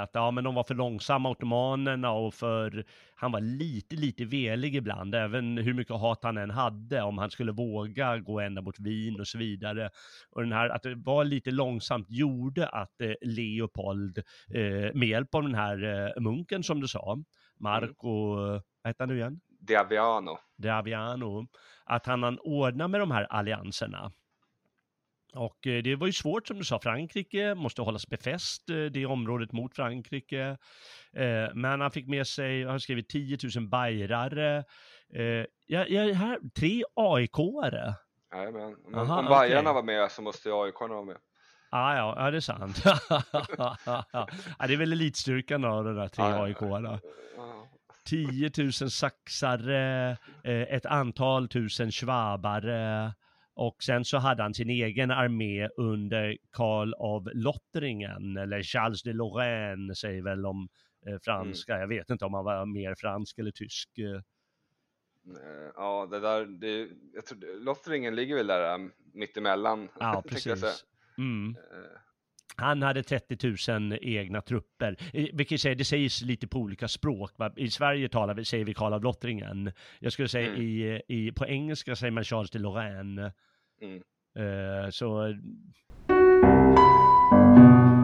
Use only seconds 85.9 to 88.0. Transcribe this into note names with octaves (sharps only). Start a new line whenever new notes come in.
F#4
C2
B5
G1
B2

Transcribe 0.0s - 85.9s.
att ja, men de var för långsamma ottomanerna och för han var lite, lite velig ibland, även hur mycket hat han än hade, om han skulle våga gå ända mot Wien och så vidare. Och den här att det var lite långsamt gjorde att eh, Leopold, eh, med hjälp av den här eh, munken som du sa, Marco, mm. vad hette han nu igen? Diaviano. Diaviano. Att han, han ordnar med de här allianserna. Och eh, det var ju svårt som du sa, Frankrike måste hållas befäst, eh, det området mot Frankrike. Eh, men han fick med sig, han skrivit 10 000 bajrare. Ja, ja, här, tre AIK-are. Jajamän, om, Aha, om Bajarna okay. var med så måste AIK vara med. Ah, ja, ja, det är sant. ja, det är väl elitstyrkan av de där tre ah, AIK-arna. 10 000 saxare, ett antal tusen schwabare, och sen så hade han sin egen armé under Karl av Lottringen, eller Charles de Lorraine säger väl om eh, franska. Mm. Jag vet inte om han var mer fransk eller tysk. Eh. Ja, det där, det, jag tror, Lottringen ligger väl där um, mittemellan. Ja, precis. Mm. Han hade 30 000 egna trupper, vilket säger, det sägs lite på olika språk. I Sverige talar vi, säger vi Karl av Lottringen. Jag skulle säga mm. i, i, på engelska säger man Charles de Lorraine. Mm. Uh, så